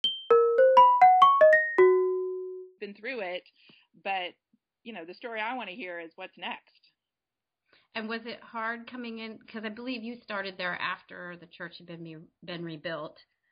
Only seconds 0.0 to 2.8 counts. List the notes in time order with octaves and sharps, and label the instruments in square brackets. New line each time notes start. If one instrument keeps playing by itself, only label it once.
[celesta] G7
A#4
C5
B5
F#5
C#6
D#5
A#6
F#4